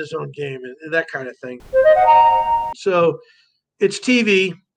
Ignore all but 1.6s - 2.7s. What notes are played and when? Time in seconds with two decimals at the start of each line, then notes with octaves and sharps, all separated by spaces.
1.73 C5
1.84 D#5
1.95 F#5
2.06 A#5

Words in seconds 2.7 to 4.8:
So it's TV